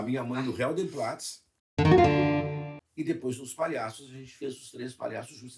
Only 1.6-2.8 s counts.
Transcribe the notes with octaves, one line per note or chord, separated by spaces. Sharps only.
D3
D#3
F#4
F4
D3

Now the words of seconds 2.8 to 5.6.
e depois nos Palhaços, a gente fez os três Palhaços juntos.